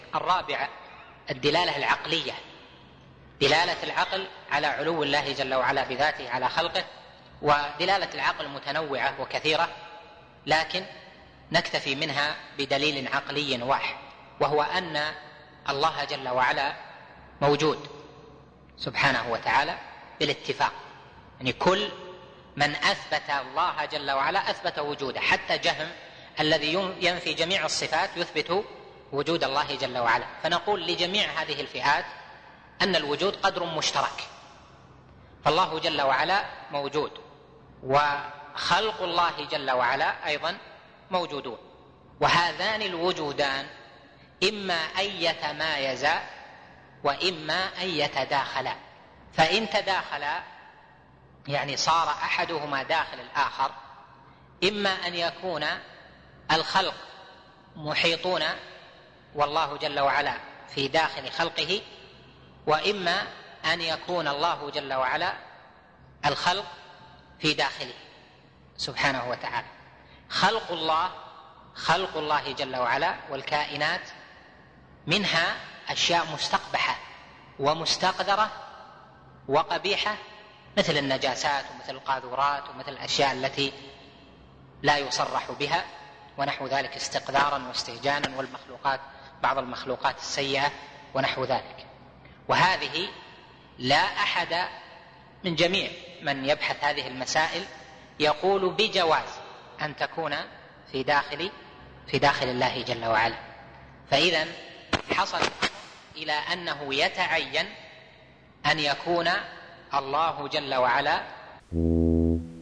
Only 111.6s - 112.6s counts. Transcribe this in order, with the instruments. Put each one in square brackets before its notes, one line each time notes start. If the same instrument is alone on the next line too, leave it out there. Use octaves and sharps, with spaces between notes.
[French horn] E2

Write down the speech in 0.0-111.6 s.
الرابعه الدلالة العقلية. دلالة العقل على علو الله جل وعلا بذاته على خلقه ودلالة العقل متنوعة وكثيرة لكن نكتفي منها بدليل عقلي واحد وهو أن الله جل وعلا موجود سبحانه وتعالى بالاتفاق. يعني كل من أثبت الله جل وعلا أثبت وجوده حتى جهم الذي ينفي جميع الصفات يثبت وجود الله جل وعلا. فنقول لجميع هذه الفئات أن الوجود قدر مشترك. فالله جل وعلا موجود وخلق الله جل وعلا أيضا موجودون. وهذان الوجودان إما أن يتمايزا وإما أن يتداخلا. فإن تداخلا يعني صار أحدهما داخل الآخر إما أن يكون الخلق محيطون والله جل وعلا في داخل خلقه وإما أن يكون الله جل وعلا الخلق في داخله. سبحانه وتعالى. خلق الله خلق الله جل وعلا والكائنات منها أشياء مستقبحة ومستقذره وقبيحة مثل النجاسات ومثل القاذورات ومثل الأشياء التي لا يصرح بها ونحو ذلك استقذارا واستهجانا والمخلوقات بعض المخلوقات السيئة ونحو ذلك. وهذه لا أحد من جميع من يبحث هذه المسائل يقول بجواز أن تكون في داخل في داخل الله جل وعلا. فاذا حصل إلى أنه يتعين أن يكون الله جل وعلا